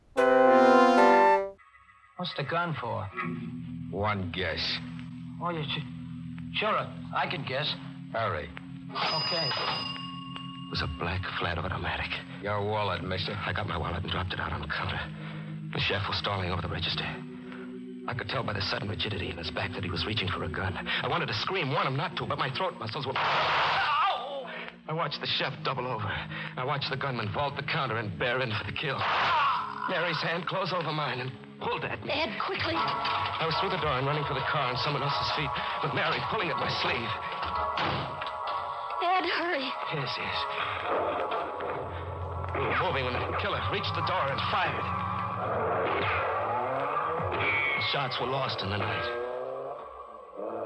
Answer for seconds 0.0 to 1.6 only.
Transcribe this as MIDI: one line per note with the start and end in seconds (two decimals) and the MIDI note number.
0.17 0.80 48
0.17 1.10 60
0.17 0.82 71
0.46 1.27 59
0.46 1.27 65
0.97 1.47 55
0.97 1.35 81